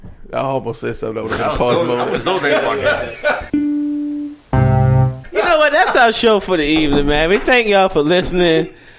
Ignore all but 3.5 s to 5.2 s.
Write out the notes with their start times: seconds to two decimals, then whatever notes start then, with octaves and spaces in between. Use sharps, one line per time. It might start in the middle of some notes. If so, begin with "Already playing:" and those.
3.54 D4
4.53 C2 G#2 C3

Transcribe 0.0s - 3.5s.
I almost said something that would I have was been pause no, I moment. was no name on.